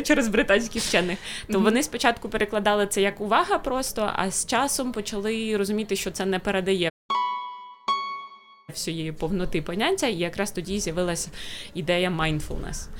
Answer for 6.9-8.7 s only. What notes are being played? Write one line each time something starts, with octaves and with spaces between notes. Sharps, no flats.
B5 C#6
C#6